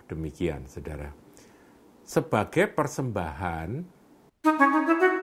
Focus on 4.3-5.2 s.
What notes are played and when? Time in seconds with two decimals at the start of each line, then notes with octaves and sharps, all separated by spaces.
4.44 D#4
4.59 C#4
4.73 D#4
4.86 E4
5.00 F#4